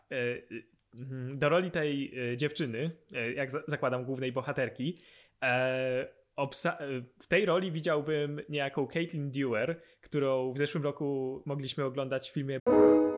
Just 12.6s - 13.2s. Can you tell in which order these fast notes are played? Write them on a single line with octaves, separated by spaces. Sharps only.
B3 D#4 G#4